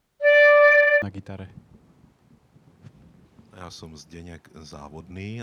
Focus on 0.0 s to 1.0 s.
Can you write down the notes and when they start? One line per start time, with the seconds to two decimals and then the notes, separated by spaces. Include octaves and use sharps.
0.21 D5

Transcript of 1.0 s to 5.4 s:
na gitare. Já jsem Zdeněk Závodný